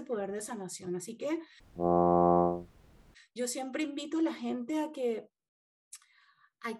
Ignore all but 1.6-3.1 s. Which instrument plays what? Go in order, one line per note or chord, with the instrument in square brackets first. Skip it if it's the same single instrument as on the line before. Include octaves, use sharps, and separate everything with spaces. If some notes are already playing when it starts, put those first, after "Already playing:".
[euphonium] F2